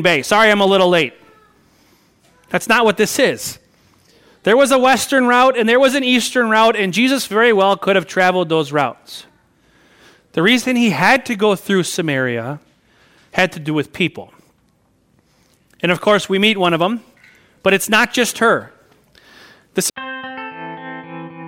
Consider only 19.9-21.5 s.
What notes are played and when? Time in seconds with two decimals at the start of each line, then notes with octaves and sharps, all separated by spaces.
19.97 C4 C5
20.24 C4
20.37 A4
20.51 E3
20.77 C4
21.04 E3
21.30 E3